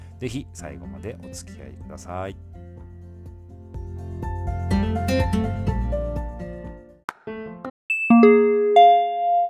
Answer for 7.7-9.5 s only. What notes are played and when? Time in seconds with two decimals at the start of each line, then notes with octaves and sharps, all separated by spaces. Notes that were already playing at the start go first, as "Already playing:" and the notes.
7.90 E7
8.10 A#3
8.23 G#4
8.76 F5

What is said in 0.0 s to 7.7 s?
ぜひ最後までお付き合いください。